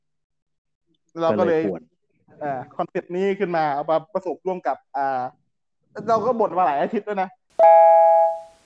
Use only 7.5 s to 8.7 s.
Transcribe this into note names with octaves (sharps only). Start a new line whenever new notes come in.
E5 G#5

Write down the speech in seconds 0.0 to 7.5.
เราก็เลยปวดอ่าคอนเซ็ปต์นี้ขึ้นมาเอามาประสบร่วมกับ อ่าเราก็บ่นมาหลายอาทิตย์แล้วนะ